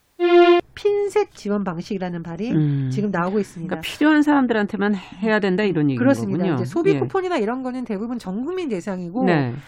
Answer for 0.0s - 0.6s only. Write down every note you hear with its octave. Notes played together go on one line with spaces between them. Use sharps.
F4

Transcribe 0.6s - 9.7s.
핀셋 지원 방식이라는 말이 음. 지금 나오고 있습니다. 그러니까 필요한 사람들한테만 해야 된다 이런 얘기인 그렇습니다. 거군요. 이제 소비 예. 쿠폰이나 이런 거는 대부분 전 국민 대상이고 네.